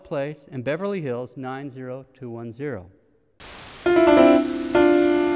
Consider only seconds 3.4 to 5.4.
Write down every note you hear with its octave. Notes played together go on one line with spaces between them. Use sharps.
F4
E4
D4
C4 E4
D4 F4